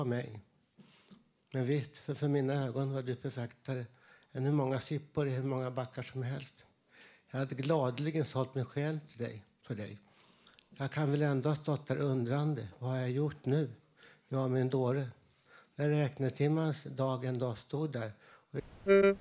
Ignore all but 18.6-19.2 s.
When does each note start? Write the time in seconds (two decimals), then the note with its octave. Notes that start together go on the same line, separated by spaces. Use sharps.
18.88 G3
19.02 G3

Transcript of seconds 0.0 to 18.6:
mig. Men visst, för, för mina ögon var du perfektare än hur många sippor i hur många backar som helst. Jag hade gladeligen sålt min själ till dig, för dig. Jag kan väl ändå ha stått där undrande. Vad har jag gjort nu? Jag min dåre. När räknetimmans dag en dag stod där och